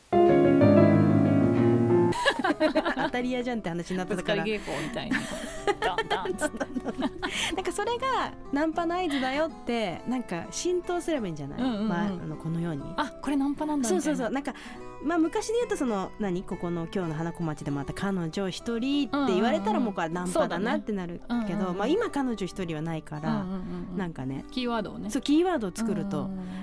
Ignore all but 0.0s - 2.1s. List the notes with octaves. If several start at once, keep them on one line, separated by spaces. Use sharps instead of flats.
G#3 F4 F5
D#3 C#4 C#5
C#4 C#5
G#2 D4 D5
D#3 E4 E5
D#3
C#4
C#4
A#2
A#2
A#2
F3